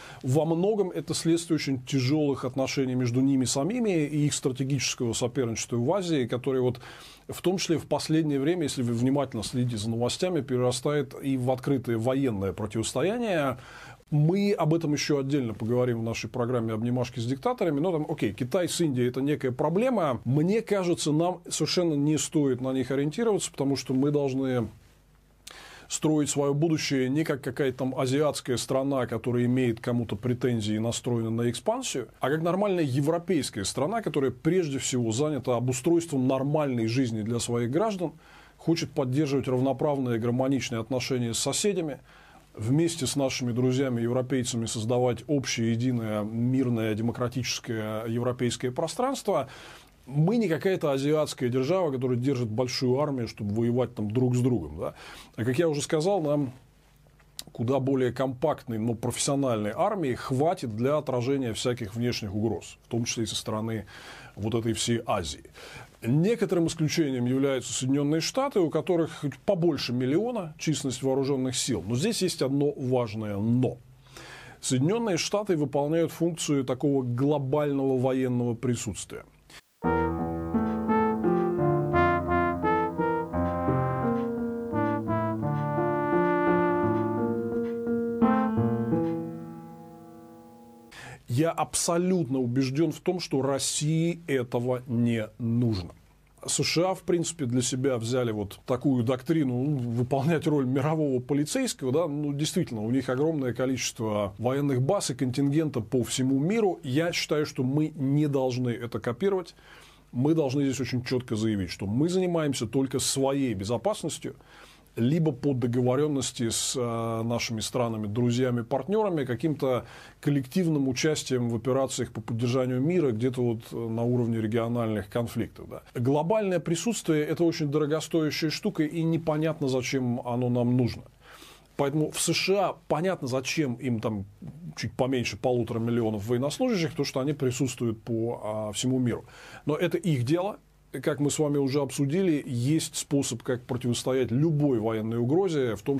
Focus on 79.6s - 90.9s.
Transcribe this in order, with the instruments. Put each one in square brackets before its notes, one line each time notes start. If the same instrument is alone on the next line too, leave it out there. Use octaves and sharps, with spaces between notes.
[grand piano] E2 [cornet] A#4
[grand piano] E2
A3
[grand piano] A3 [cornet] A4
[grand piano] F3 [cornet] G4
[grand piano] D3 [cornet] F4
[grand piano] F2 [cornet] F4
[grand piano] F2 [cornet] F4
[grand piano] E3 [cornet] A4
[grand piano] E3 [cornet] A#4
[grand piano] F2 [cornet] C4
[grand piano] C3
A#3
A#3
[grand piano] A2 [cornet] D4
[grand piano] A2 [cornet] E4
[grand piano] D3 [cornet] D4
[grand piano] F4
F3
F3
A2
A#3
A#3
A#3
[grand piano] A3 [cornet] C4
[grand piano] A#2
E3